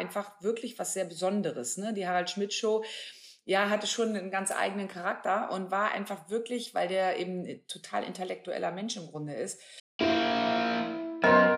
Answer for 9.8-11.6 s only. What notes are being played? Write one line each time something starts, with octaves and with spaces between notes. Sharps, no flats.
A#3 E4 C5
F#2 B3 A#4 C5 D#5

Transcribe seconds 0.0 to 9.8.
einfach wirklich was sehr Besonderes. Ne? Die Harald Schmidt Show ja, hatte schon einen ganz eigenen Charakter und war einfach wirklich, weil der eben total intellektueller Mensch im Grunde ist.